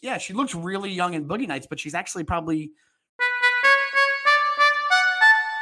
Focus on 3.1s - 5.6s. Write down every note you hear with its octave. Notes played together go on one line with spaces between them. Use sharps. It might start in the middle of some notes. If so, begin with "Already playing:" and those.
B4
B4
C#5
C#5
D5
D5
F#5
A5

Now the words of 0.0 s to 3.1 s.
Yeah, she looks really young in Boogie Nights, but she's actually probably